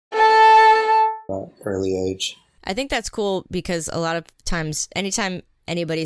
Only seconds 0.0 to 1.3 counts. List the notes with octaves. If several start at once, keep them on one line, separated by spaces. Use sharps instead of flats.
A4 A5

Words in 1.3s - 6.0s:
an early age. I think that's cool because a lot of times, anytime anybody